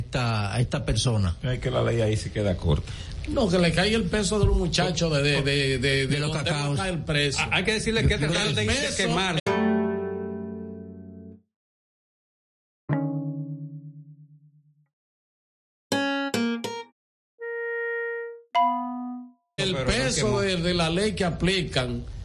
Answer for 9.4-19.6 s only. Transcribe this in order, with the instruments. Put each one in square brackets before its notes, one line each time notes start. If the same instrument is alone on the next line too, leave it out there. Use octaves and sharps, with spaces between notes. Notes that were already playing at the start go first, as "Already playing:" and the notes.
[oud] F#2 G3 A3
[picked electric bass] D3 D#3 G#3 C#4
[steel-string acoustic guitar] C#4
A#3
A#4
[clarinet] A#4
[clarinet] B3 [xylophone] F5 B5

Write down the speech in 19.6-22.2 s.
El peso de la ley que aplican